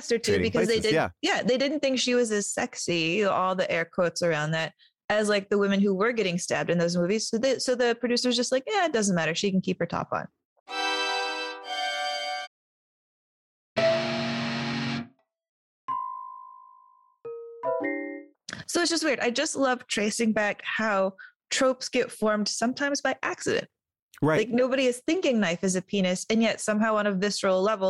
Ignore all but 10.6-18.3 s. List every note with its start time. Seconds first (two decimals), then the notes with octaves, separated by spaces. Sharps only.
10.71 D#4 G4 B4 F#5 E6 G6
11.67 D5 F5 F#5 G6
13.78 A#2 C#3 E5
15.88 B5 C6
17.25 A#4
17.63 B4 C5 E5 B5
17.80 D4 E4 G4 C#5 A#6 C7